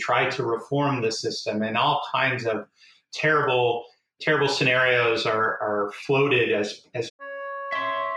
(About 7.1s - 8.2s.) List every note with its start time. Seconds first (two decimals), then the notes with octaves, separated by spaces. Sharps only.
7.21 C#5
7.72 C#5 E5 C6